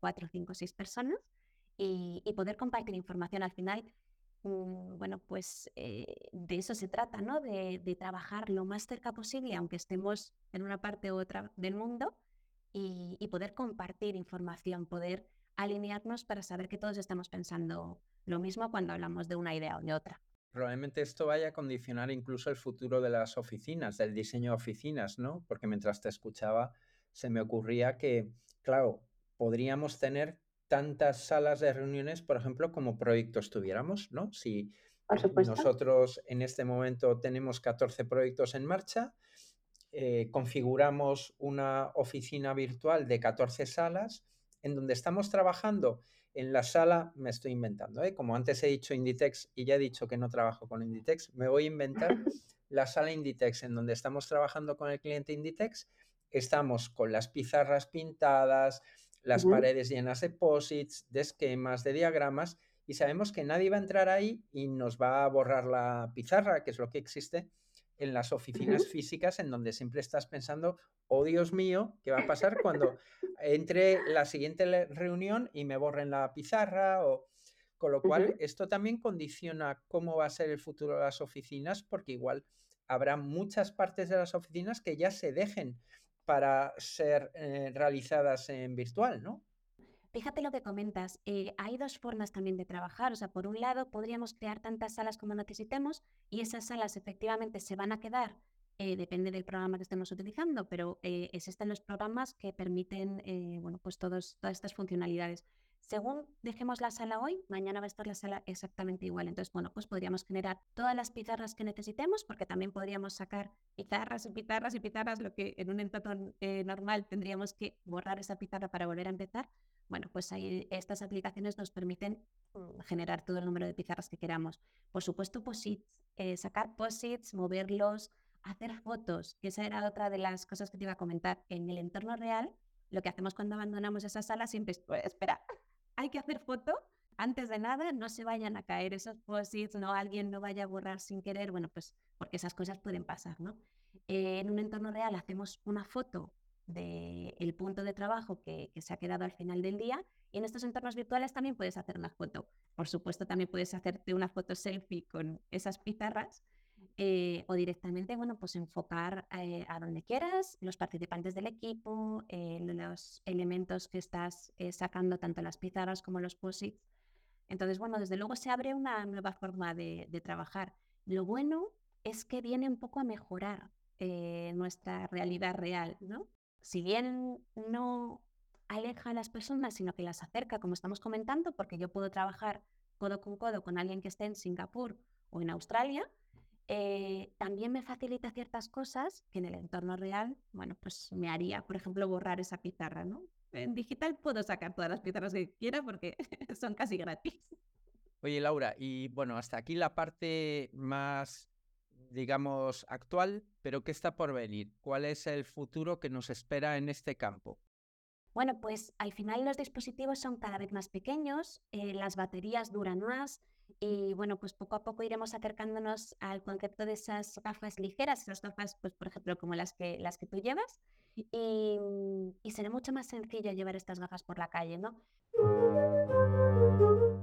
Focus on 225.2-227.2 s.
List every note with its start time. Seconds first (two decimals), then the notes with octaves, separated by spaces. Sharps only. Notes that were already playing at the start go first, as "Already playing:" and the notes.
225.33 A#4
225.38 G#2 G#4
225.56 A#4
225.73 D5
225.91 D5
226.08 G2 C5
226.32 C5
226.55 A#4
226.78 G#4
226.95 A#4